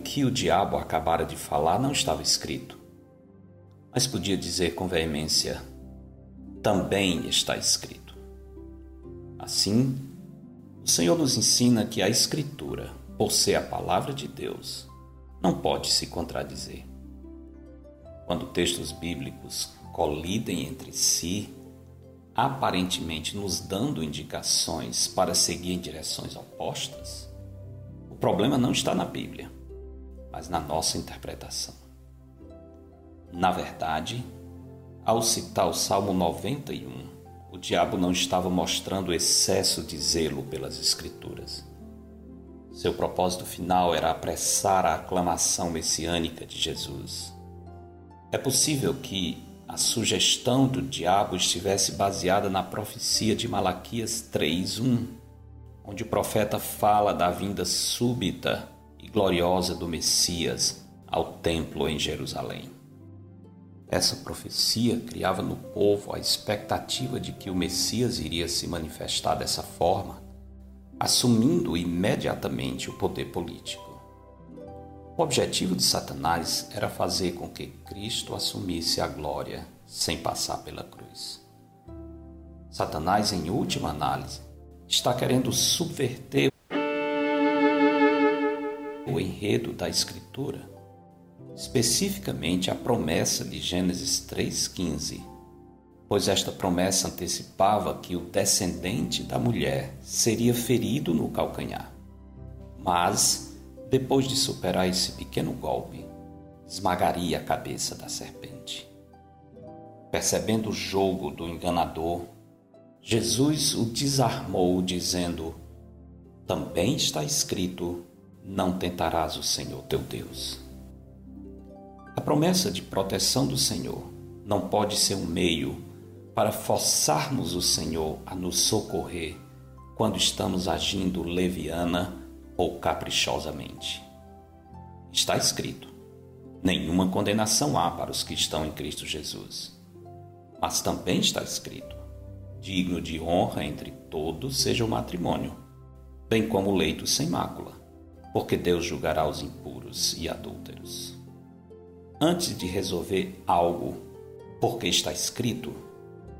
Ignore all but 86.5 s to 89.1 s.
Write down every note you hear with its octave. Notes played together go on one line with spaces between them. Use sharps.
D4 A4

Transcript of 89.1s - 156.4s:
o enredo da Escritura, especificamente a promessa de Gênesis 3,15, pois esta promessa antecipava que o descendente da mulher seria ferido no calcanhar. Mas, depois de superar esse pequeno golpe, esmagaria a cabeça da serpente. Percebendo o jogo do enganador, Jesus o desarmou, dizendo: também está escrito: Não tentarás o Senhor teu Deus. A promessa de proteção do Senhor não pode ser um meio para forçarmos o Senhor a nos socorrer quando estamos agindo leviana ou caprichosamente. Está escrito: nenhuma condenação há para os que estão em Cristo Jesus. Mas também está escrito: digno de honra entre todos seja o matrimônio bem como o leito sem mácula, porque Deus julgará os impuros e adúlteros. Antes de resolver algo, porque está escrito,